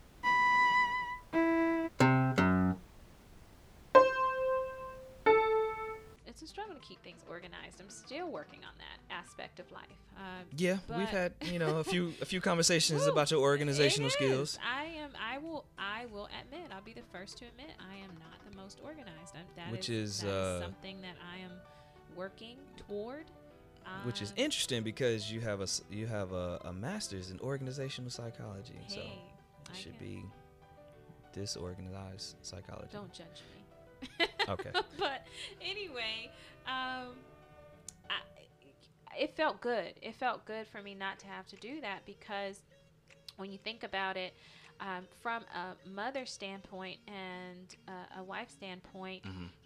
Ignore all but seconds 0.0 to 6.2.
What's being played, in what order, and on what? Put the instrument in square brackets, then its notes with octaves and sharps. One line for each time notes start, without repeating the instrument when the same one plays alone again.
[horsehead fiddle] B5
E4
[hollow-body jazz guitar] C3
F#2
[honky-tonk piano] C5
A4